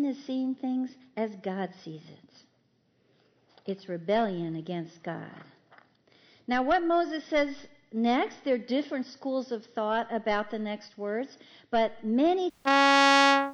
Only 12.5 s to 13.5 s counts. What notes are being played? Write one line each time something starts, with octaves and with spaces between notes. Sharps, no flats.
C#4